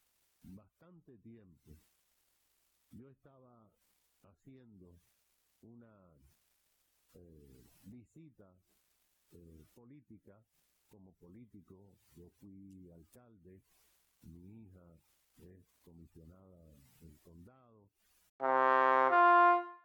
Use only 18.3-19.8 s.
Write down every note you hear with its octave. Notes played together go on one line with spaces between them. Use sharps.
C3
F4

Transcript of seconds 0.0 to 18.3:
bastante tiempo yo estaba haciendo una eh, visita eh, política como político. Yo fui alcalde, mi hija es comisionada del condado,